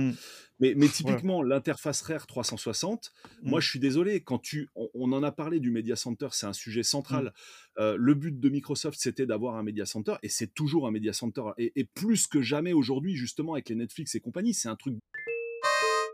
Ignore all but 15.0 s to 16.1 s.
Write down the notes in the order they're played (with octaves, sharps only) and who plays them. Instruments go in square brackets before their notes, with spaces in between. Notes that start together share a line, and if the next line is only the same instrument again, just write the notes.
[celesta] A6 C7
A#4 E7
[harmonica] C5 D#5 [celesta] D5 C#6 G6
[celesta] A4 D#6 D#7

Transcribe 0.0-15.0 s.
Mm. Mais, mais typiquement, l'interface Rare 360, moi, Mm. je suis désolé, quand tu, on, on en a parlé du Media Center, c'est un sujet central. Mm. Euh, le but de Microsoft, c'était d'avoir un Media Center, et c'est toujours un Media Center. Et, et plus que jamais aujourd'hui, justement, avec les Netflix et compagnie, c'est un truc